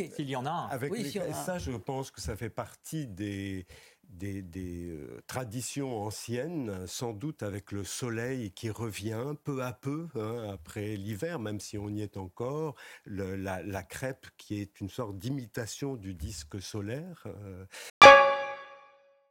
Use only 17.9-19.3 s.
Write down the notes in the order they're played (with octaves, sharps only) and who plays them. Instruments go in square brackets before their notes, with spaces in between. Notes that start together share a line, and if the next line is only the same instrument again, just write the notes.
[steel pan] C#5 G#5 D6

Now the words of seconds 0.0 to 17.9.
s'il y en a. Avec ça, je pense que ça fait partie des, des, euh, traditions anciennes, sans doute avec le soleil qui revient peu à peu hein, après l'hiver, même si on y est encore, la, crêpe qui est une sorte d'imitation du disque solaire. Euh,